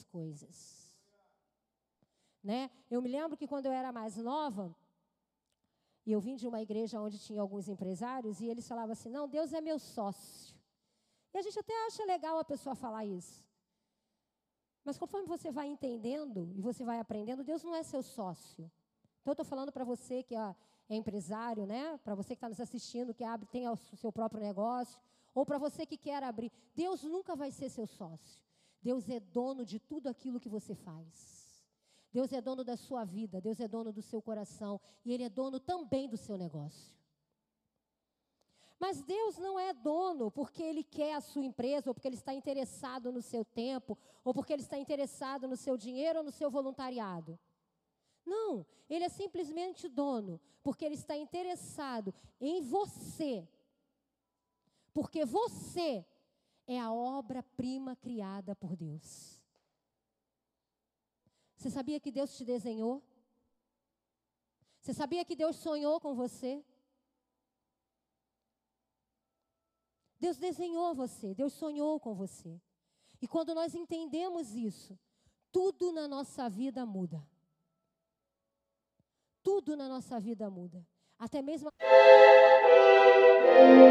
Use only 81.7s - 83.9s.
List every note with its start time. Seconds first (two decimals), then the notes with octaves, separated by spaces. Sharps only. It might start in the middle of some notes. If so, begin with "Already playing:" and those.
81.85 G#4 C5 E5 A5
82.64 G4 B4 E5
83.42 A3 C4 F4 A#4 D#5